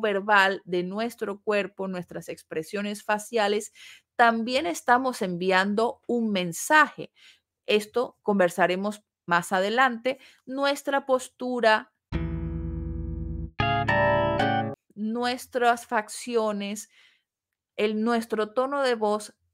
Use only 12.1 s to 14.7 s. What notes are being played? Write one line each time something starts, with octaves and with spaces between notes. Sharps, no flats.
A1 D#2 E3
D1 A2 C#3 G#4 F5
G3 E4 A5 A#5
A2 C#3 C#4 G4 F#5 G5